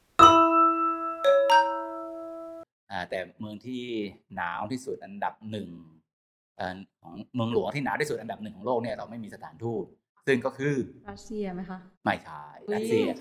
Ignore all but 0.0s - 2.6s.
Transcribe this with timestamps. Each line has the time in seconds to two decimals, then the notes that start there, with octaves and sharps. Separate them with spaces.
0.19 E4 B5 D#6 E6
1.25 C#5
1.50 A#5 G6